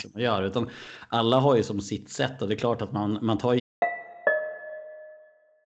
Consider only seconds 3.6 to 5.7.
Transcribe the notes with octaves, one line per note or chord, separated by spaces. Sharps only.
F5
D#5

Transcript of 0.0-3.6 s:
sig vad man gör. Utan alla har ju som sitt sätt och det är klart att man, man tar ju